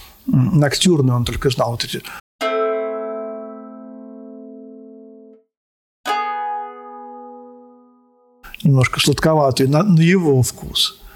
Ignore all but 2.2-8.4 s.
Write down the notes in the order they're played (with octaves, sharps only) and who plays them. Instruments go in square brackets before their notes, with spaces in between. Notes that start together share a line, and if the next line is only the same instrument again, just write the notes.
[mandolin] A3 C4 E4
B3 E4 G#4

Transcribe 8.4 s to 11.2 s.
немножко сладковатые, на, на его вкус.